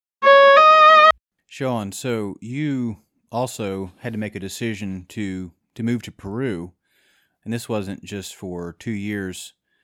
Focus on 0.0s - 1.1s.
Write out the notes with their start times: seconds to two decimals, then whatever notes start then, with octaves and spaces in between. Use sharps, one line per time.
0.24 C#5
0.57 D#5